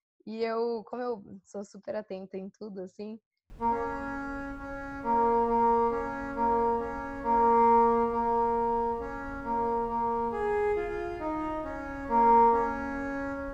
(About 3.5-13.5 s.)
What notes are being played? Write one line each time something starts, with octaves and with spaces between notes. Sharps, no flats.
A#3
C#4
C#4
A#3
A#3
C#4
A#3
C#4
A#3
A#3
C#4
A#3
A#3
G#4
F4
D#4
C#4
A#3
C#4